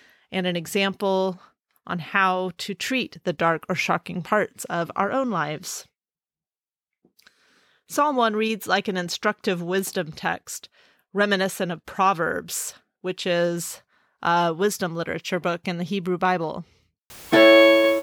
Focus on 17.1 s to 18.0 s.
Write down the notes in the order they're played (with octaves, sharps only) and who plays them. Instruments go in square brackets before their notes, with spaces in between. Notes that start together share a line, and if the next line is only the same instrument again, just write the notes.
[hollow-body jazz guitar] E4 A4 [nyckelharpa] C#5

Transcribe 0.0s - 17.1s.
and an example on how to treat the dark or shocking parts of our own lives. Psalm 1 reads like an instructive wisdom text, reminiscent of Proverbs, which is a wisdom literature book in the Hebrew Bible.